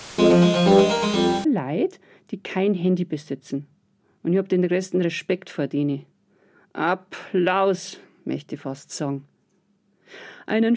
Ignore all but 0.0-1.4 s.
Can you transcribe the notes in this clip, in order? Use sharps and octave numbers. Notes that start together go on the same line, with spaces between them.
F2 G#3
F3
G#3
F3
G2 G3
G#3
A#3
G#3
F2 G3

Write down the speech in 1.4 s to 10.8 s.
Leute, die kein Handy besitzen. Und ich habe den größten Respekt vor denen. Applaus, möchte ich fast sagen. Einen